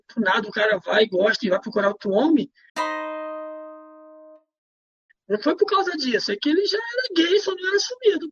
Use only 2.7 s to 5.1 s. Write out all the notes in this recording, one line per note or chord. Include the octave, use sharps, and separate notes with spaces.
D#4 C5 D#5 B5